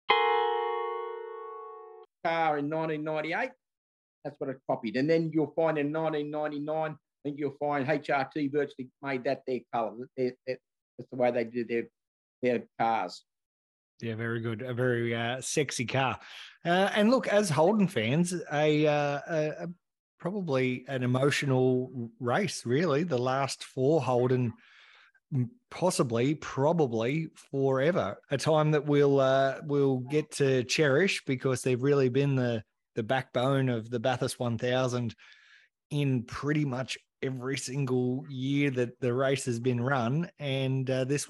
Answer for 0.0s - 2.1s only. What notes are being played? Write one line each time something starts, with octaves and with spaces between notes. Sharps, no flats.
F#4 A4 A#4 G#5 C6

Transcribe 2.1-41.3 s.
car in 1998, that's what it copied. And then you'll find in 1999, I think you'll find HRT virtually made that their colour. That's the way they did their their cars. Yeah, very good. A very uh, sexy car. Uh, and look, as Holden fans, a, uh, a, a, probably an emotional race. Really, the last four Holden possibly, probably forever. A time that we'll uh, we'll get to cherish because they've really been the the backbone of the Bathurst 1000 in pretty much every single year that the race has been run, and uh, this